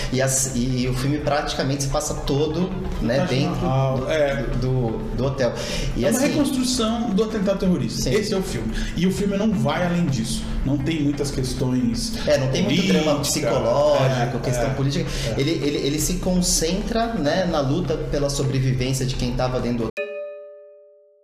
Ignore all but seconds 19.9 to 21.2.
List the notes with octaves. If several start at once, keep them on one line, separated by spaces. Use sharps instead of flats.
G#4 D5 D#7